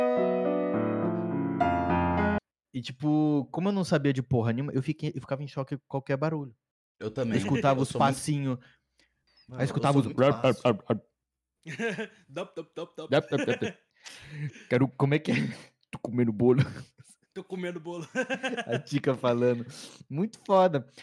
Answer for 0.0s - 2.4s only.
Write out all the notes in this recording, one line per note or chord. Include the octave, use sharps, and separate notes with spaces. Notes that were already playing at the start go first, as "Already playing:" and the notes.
Already playing: B3 D#5
F#3 E5
D4
A2
F3
C#3
F2 F5
F2
G#3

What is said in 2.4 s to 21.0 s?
E, tipo, como eu não sabia de porra nenhuma, eu, fiquei, eu ficava em choque com qualquer barulho. Eu Eu também. escutava Eu os muito- passinhos. Mano, Aí eu escutava os. muito fácil. Dup, dup, dup, dup. Quero. Como é que é? Tô comendo bolo. Tô comendo bolo. A Tica falando. Muito foda.